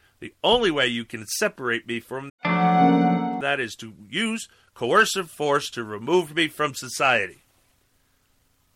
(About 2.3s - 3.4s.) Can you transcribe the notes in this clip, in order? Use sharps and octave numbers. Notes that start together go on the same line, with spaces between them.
F3 F#3 A3 D4 F#5
C#3 A#3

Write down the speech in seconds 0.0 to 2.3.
The only way you can separate me from